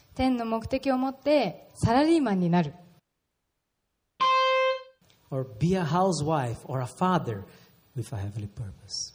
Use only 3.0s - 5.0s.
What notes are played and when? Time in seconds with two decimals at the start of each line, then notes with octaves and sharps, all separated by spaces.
4.21 C5